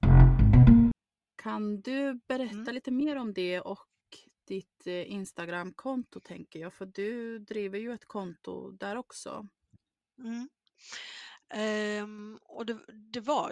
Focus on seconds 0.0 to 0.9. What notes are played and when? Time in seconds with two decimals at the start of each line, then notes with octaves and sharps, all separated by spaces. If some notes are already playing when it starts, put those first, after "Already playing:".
0.03 F1
0.20 C4
0.39 G#1
0.53 B2
0.67 A#3